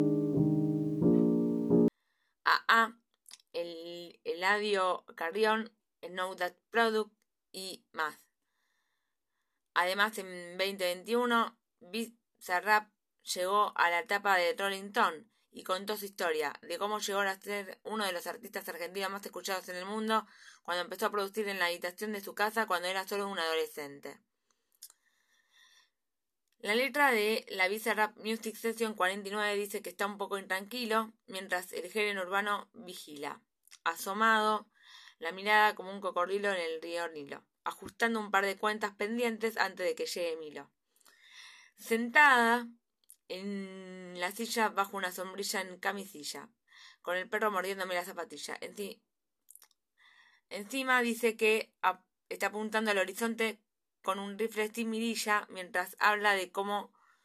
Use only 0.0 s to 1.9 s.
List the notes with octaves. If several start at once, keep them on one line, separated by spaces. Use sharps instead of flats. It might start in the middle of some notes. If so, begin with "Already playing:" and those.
Already playing: D#3 G#3 D4
D#3 G#3 D4
F3 A#3 D4 G#4
F3 A#3 D4 G#4